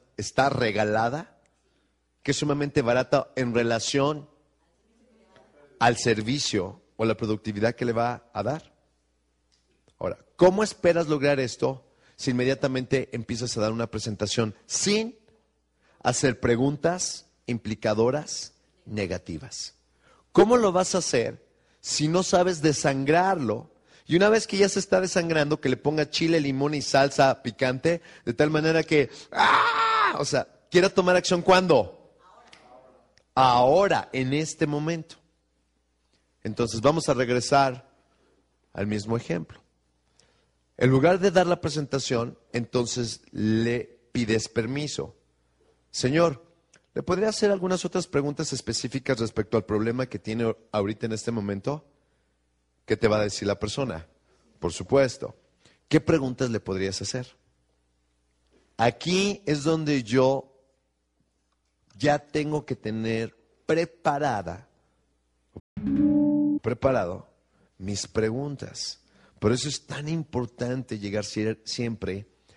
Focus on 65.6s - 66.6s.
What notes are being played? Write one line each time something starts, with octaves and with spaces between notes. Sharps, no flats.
G#3
C#4
D4